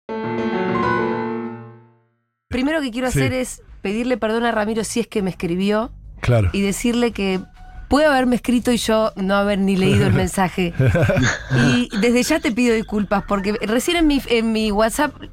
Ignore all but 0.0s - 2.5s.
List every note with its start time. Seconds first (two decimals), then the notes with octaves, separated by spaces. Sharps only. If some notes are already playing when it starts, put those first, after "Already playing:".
0.09 A3
0.24 A#2
0.38 A3
0.53 F#3
0.68 A#2
0.75 C6
0.83 A#2 B4 B5
0.97 A3
1.12 A#2